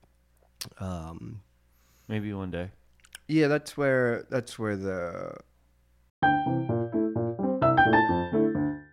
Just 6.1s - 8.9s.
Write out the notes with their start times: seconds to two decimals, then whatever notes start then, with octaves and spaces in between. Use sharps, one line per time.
6.22 D2 G5 G6
6.46 C3 E3
6.69 A#2
6.92 A3 E4
7.16 A#2
7.39 G3 C4
7.62 C2 E5 E6
7.77 G5 G6
7.85 A#2 A3 E4
7.93 A5 A6
8.09 F2
8.32 D3 A3 E4
8.55 D2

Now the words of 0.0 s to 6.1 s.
um, maybe one day. Yeah that's where that's where the